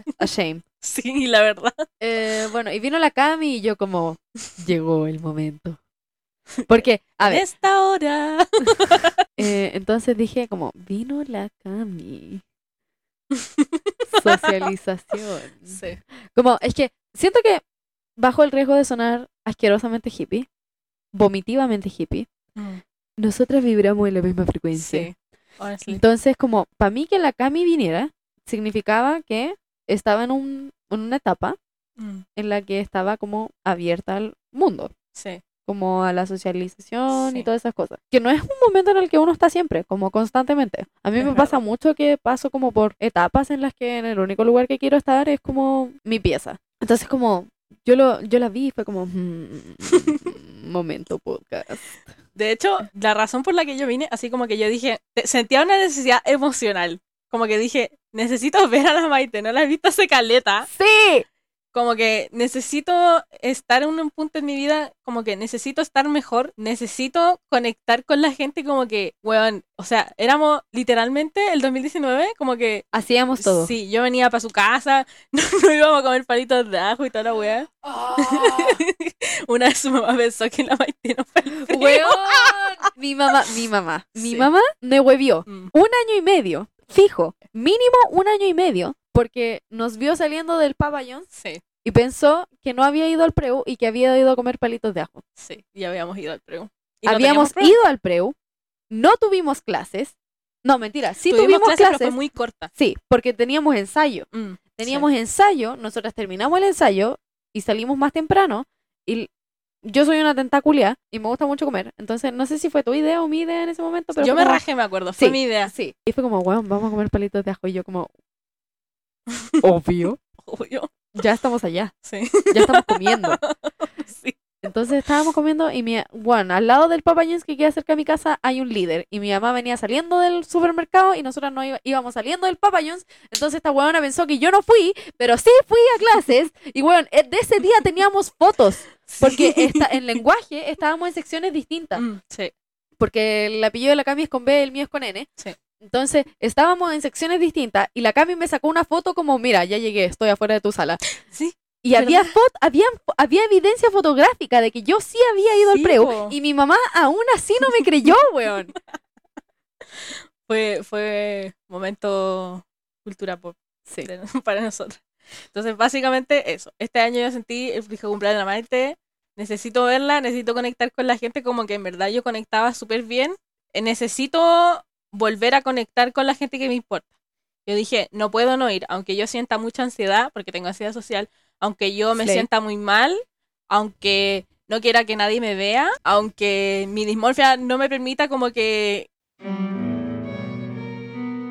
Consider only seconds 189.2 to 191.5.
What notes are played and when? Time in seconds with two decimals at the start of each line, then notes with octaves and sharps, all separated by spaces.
189.41 F#3 G3
189.76 E2 A2
190.25 B2 G3 C#5
190.73 A#4
191.12 B3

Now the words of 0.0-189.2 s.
A shame. Sí, la verdad. Eh, bueno, y vino la Cami y yo como, llegó el momento. Porque, a ver, esta hora. eh, entonces dije como, vino la Cami. Socialización. Sí. Como, es que siento que bajo el riesgo de sonar asquerosamente hippie, vomitivamente hippie, Mm, nosotras vibramos en la misma frecuencia. Sí. Honestly. Entonces, como, para mí que la Cami viniera, significaba que estaba en, un, en una etapa Mm, en la que estaba como abierta al mundo, Sí. Como a la socialización Sí. y todas esas cosas. Que no es un momento en el que uno está siempre, como constantemente. A mí Es me pasa mucho que paso como por etapas en las que en el único lugar que quiero estar es como mi pieza. Entonces, como, yo, lo, yo la vi y fue como, "Mm, momento podcast. De hecho, la razón por la que yo vine, así como que yo dije, te- sentía una necesidad emocional. Como que dije, necesito ver a la Maite, no la he visto hace caleta. ¡Sí! Como que necesito estar en un punto en mi vida, como que necesito estar mejor, necesito conectar con la gente, como que, weón, o sea, éramos literalmente el 2019, como que, Hacíamos todo. sí, yo venía para su casa, no, no íbamos a comer palitos de ajo y toda la weá. Una vez su mamá pensó que la Maite no fue frío. ¡Weón! Mi mamá, mi mamá, mi Sí. mamá me huevió. Mm, un año y medio, fijo, mínimo un año y medio, porque nos vio saliendo del pabellón Sí, y pensó que no había ido al preu y que había ido a comer palitos de ajo. sí, ya habíamos ido al preu. Y Habíamos ido al preu, no tuvimos clases. No, mentira, sí tuvimos, Tuvimos clases, clases. pero fue muy corta. Sí, porque teníamos ensayo. Mm, Teníamos ensayo, nosotras terminamos el ensayo y salimos más temprano y yo soy una tentaculia y me gusta mucho comer. Entonces, no sé si fue tu idea o mi idea en ese momento, pero yo me como- rajé, me acuerdo, fue Sí. mi idea. Sí. Y fue como, weón, vamos a comer palitos de ajo. Y yo como, obvio, Obvio. ya estamos allá, Sí. ya estamos comiendo. sí. Entonces estábamos comiendo y mi, bueno, al lado del Papa John's que queda cerca de mi casa hay un líder. Y mi mamá venía saliendo del supermercado y nosotros no iba- íbamos saliendo del Papa John's. Entonces esta weona pensó que yo no fui, pero sí fui a clases. Y bueno, de ese día teníamos fotos. Porque esta, en lenguaje estábamos en secciones distintas. Mm, sí. porque el apellido de la Cami es con B, el mío es con N. Sí. Entonces, estábamos en secciones distintas y la Cami me sacó una foto como, mira, ya llegué, estoy afuera de tu sala. Sí. Y ¿Verdad? había, fot- había, había evidencia fotográfica de que yo sí había ido Sí, al preu. po. Y mi mamá aún así no me creyó, weón. Fue, fue momento cultura pop Sí. de- para nosotros. Entonces, básicamente eso. Este año yo sentí el feliz cumpleaños de la Maite. Necesito verla, necesito conectar con la gente como que en verdad yo conectaba súper bien. Necesito volver a conectar con la gente que me importa. Yo dije, no puedo no ir, aunque yo sienta mucha ansiedad, porque tengo ansiedad social, aunque yo me sienta muy mal, aunque no quiera que nadie me vea, aunque mi dismorfia no me permita como que